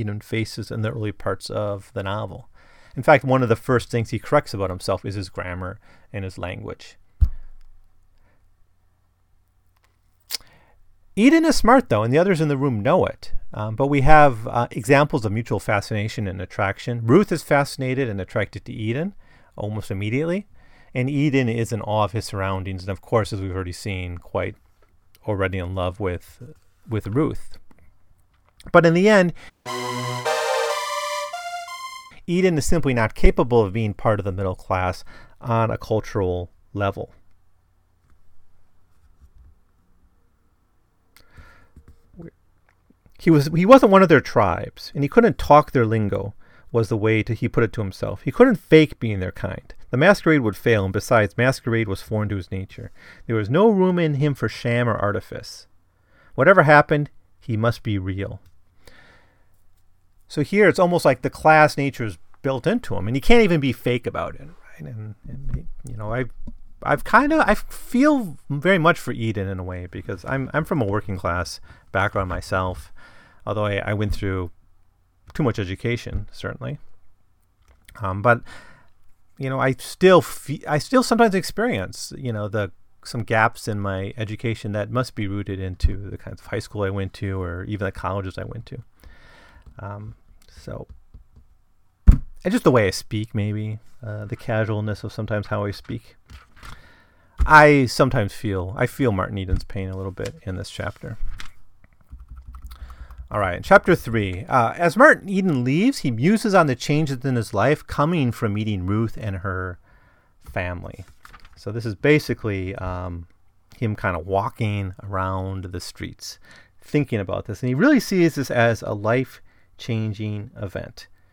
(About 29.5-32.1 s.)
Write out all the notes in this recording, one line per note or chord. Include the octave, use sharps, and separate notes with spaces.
B2 B5 C6
A#4 C5 D5 D#5 G5 A5
D5 B5 C6 D6
F5
C6